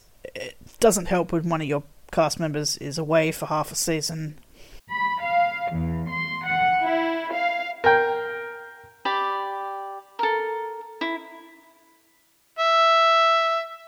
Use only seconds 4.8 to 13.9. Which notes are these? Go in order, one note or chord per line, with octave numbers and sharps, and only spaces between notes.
B5
F5
E2
C6
F#5
E4
F5
A#4 G5
G4 D5 B5
A4 A#4
E4
E5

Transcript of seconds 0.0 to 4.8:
it doesn't help when one of your cast members is away for half a season,